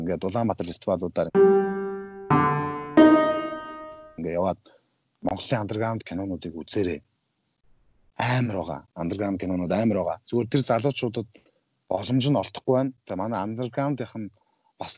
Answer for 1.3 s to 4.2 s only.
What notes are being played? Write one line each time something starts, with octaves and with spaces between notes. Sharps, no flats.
G3
D3
D#4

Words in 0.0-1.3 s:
ингээд Улаанбаатар фестивалуудаар